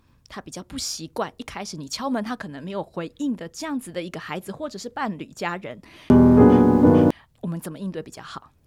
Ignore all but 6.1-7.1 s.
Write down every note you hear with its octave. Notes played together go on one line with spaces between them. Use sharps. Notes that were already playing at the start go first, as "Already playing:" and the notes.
Already playing: E2 B2 G3
A#2 F#3 B3 D4 G#4
G2 D#3 F#3 B3 D4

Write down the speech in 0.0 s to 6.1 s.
他比较不习惯，一开始你敲门，他可能没有回应的这样子的一个孩子，或者是伴侣、家人，